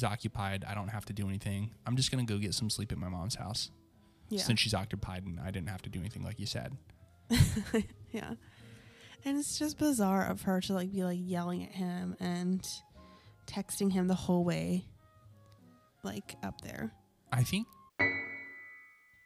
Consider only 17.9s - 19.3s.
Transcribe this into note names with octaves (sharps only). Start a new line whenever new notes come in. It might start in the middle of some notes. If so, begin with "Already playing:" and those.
B6 C#7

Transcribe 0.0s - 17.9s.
occupied. I don't have to do anything. I'm just going to go get some sleep at my mom's house Yeah. since she's occupied and I didn't have to do anything like you said. yeah. And it's just bizarre of her to like be like yelling at him and texting him the whole way, like up there. I think